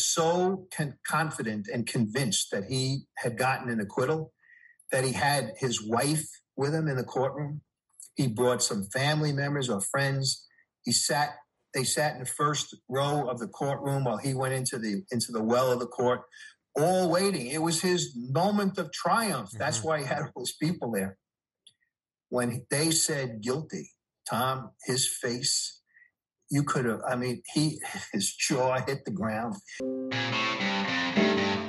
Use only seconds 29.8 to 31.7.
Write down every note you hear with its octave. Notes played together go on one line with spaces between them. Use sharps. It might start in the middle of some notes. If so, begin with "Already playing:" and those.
Already playing: C4 G4
A#2
A2
G2
F2
G2 A3 D#4 G4
G2